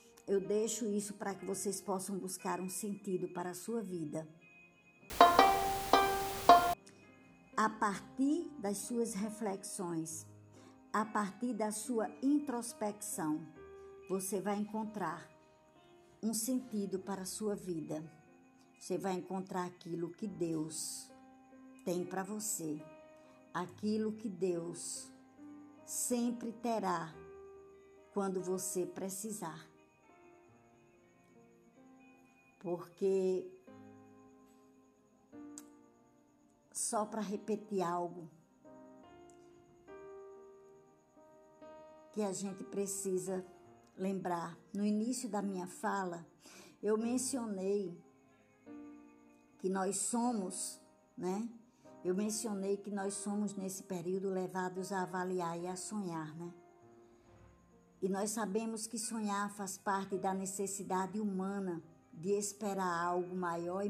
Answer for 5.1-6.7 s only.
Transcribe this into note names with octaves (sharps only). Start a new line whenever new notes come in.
F4
G4
G4
F4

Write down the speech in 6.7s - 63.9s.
A partir das suas reflexões, a partir da sua introspecção, você vai encontrar um sentido para a sua vida. Você vai encontrar aquilo que Deus tem para você, aquilo que Deus sempre terá quando você precisar. Porque só para repetir algo que a gente precisa lembrar, no início da minha fala, eu mencionei que nós somos né? Eu mencionei que nós somos nesse período levados a avaliar e a sonhar, né? E nós sabemos que sonhar faz parte da necessidade humana de esperar algo maior e